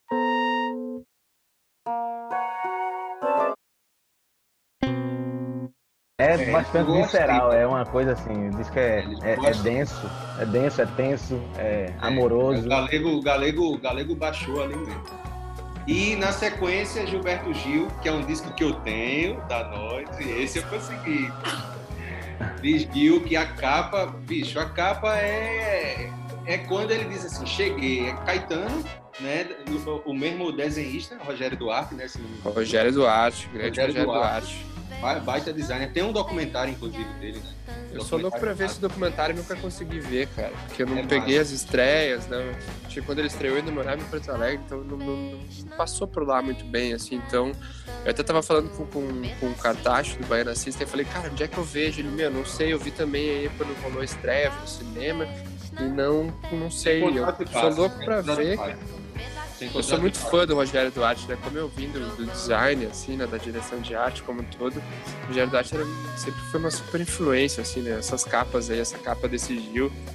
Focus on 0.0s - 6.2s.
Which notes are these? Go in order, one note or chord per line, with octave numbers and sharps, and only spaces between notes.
B3 A4 C5 A#5
A#3
B4 C#5 F#5 A#5
F#4
C4 C#4 B4 D5 A5
G#3 E5 D6
B2 C4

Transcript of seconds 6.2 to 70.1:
É É, bastante visceral, é uma coisa assim, diz que é, é, é denso, é denso, é tenso, é O amoroso. Galego, o Galego, o Galego baixou ali mesmo. E na sequência, Gilberto Gil, que é um disco que eu tenho, da noite, esse eu consegui. Diz Gil que a capa, bicho, a capa é, é quando ele diz assim, cheguei, é Caetano, né? O, mesmo desenhista, Rogério Duarte, né? Rogério Duarte, grande Rogério Rogério, Duarte. Duarte. Ba- baita designer. Tem um documentário, inclusive, dele, né? Eu sou louco pra ver esse documentário e nunca consegui ver, cara. Porque eu não É peguei massa. as estreias, né? Tipo, quando ele estreou, eu morava em Porto Alegre, então não, não- não passou por lá muito bem, assim. Então, eu até tava falando com, com, com o Cartacho do Baiana System, e falei, cara, onde é que eu vejo? Ele, meu, não sei, eu vi também aí quando rolou a estreia, no cinema, e não, não sei. Eu sou louco né? pra ver, passa. Eu sou muito fã do Rogério Duarte, né? Como eu vim do, do design, assim, né? Da direção de arte como um todo. O Rogério Duarte era, sempre foi uma super influência, assim, né? Essas capas aí, essa capa desse Gil,